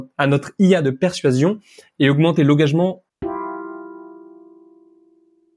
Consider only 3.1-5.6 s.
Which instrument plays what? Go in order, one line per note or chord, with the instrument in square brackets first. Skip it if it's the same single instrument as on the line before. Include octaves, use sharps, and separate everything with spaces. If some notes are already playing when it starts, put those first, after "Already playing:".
[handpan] E4 F4 G4